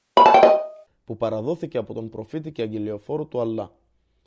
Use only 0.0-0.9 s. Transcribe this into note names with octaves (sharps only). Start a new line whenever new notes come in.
B5
A5
G5
D#5